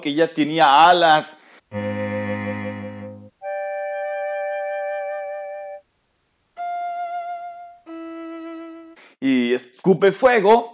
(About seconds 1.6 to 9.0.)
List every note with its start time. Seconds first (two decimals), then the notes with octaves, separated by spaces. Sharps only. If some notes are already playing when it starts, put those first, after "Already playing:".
1.72 G#2 C4
3.40 D5 G5
6.57 F5
7.87 E4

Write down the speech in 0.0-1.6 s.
que ya tenía alas